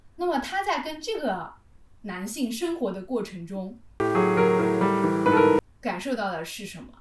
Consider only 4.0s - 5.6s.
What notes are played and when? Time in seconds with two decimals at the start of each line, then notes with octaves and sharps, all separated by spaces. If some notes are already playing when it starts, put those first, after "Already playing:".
Already playing: A2 G4
4.15 F#3 G#4
4.37 F#3 A#4
4.59 A2 A#4
4.81 G3
5.04 E3
5.26 G#2 B4
5.32 A4
5.37 A#4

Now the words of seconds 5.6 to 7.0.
感受到的是什么？